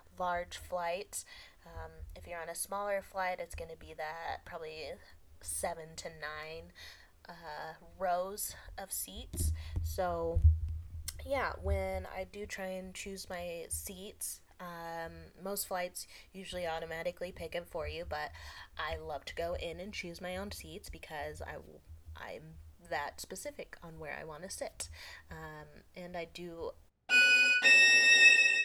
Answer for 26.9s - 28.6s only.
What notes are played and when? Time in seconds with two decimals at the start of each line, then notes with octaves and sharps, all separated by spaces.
27.11 F#6 D#7
27.63 A#6 E7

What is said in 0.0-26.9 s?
large flight. Um, if you're on a smaller flight, it's going to be that probably 7 to 9 uh, rows of seats. So, yeah, when I do try and choose my seats, um, most flights usually automatically pick it for you, but I love to go in and choose my own seats because I, I'm that specific on where I want to sit. Um, and I do